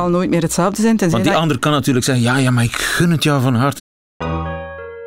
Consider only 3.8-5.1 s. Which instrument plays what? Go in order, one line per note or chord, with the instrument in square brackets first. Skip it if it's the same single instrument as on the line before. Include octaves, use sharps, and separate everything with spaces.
[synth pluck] E2 B4 D#6 [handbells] G5 A#5 C#6
[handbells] C#5
A#4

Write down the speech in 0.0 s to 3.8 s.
zal nooit meer hetzelfde zijn. Want die ander kan natuurlijk zeggen, ja, ja, maar ik gun het jou van harte,